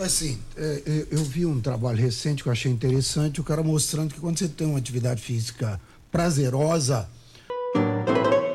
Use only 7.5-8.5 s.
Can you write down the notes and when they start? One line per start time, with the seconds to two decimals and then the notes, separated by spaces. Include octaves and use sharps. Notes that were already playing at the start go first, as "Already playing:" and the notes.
Already playing: B4
7.75 A2 F#3 A#3 D4
8.07 B1 A2 E3 A3 C4 C5
8.15 B4
8.24 C5
8.32 C#5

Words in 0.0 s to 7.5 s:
Assim, é, é, eu vi um trabalho recente que eu achei interessante, o cara mostrando que quando você tem uma atividade física prazerosa,